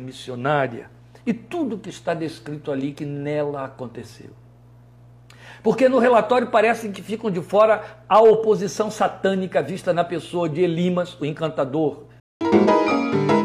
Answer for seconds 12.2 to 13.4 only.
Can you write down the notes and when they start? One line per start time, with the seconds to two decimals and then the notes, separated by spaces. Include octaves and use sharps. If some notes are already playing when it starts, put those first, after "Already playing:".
12.41 E4 A#4
12.52 F3 G3 G#3 A#3 E4 F#4
12.67 D#4 E4 G#4 A#4 B4 D#5
12.87 A#3 C#4 D#6 D7
13.12 D3 G3
13.29 G#3 E4 G#4 A#4 B4 E5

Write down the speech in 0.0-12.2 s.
missionária e tudo que está descrito ali que nela aconteceu. Porque no relatório parece que ficam de fora a oposição satânica vista na pessoa de Elimas, o encantador,